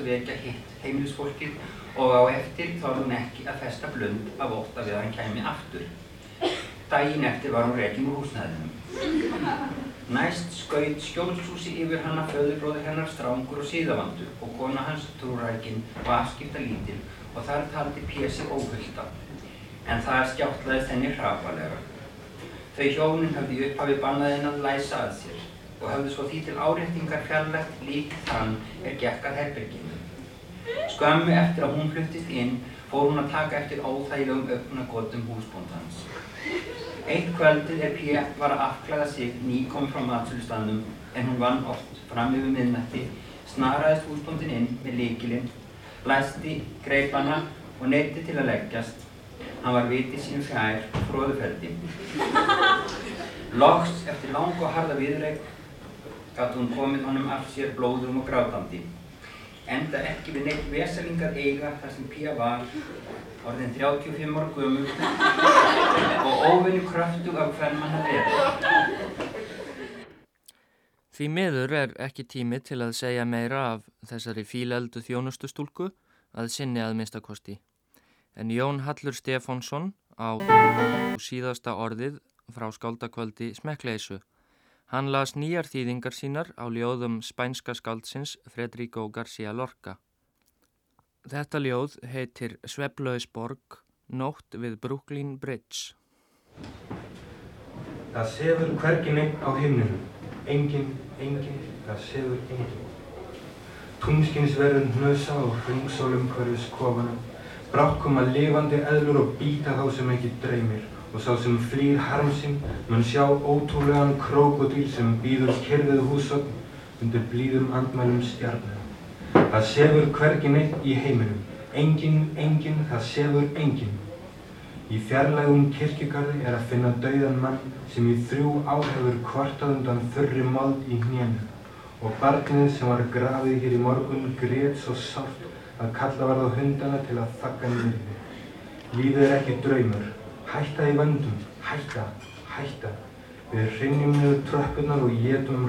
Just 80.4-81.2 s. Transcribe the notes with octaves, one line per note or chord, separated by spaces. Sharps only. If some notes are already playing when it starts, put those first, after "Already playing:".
Already playing: G3
A#2 A4
D4
B3 A#4
G3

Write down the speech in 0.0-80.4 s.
að vekja hitt heimilisfólkið og á eftir þáði hún ekki að festa blund af við að hann kæmi aftur. Dægin eftir var hún rekin úr húsnæðinum. Næst skaut skjólshúsi yfir hann að föðurbróður hennar strángur og síðavandur og kona hans trúrækin og afskipta lítil og þar taldi Pési óhullta. En þar skjáttlaðist henni hrapalega. Þau hjónin hafði upphafi bannaðinn að læsa að sér og hafði svo því til áréttingar fjarlægt lík þann er gekk að herberginu. Skömmu eftir að hún fluttist inn fór hún að taka eftir óþægilegum öfnagotum húsbóndans. Eitt kvöldið er P. var að afklæða sig nýkom frá matsölustannum en hún vann oft fram yfir miðnætti, snaraðist húsbóndin inn með líkilinn, læsti greipana og neytti til að leggjast. Hann var vitið sínum fjær og fróðuferdi. Loks eftir lang og harða viðreik gat hún komið honum af sér blóðum og grátandi. Enda ekki við neitt veselingar eiga þar sem Pía var, orðin 35 ára gömul og óvinni kröftug af hvern mann að vera. Því miður er ekki tími til að segja meira af þessari fíleldu þjónustustúlku að sinni að minnstakosti. En Jón Hallur Stefánsson á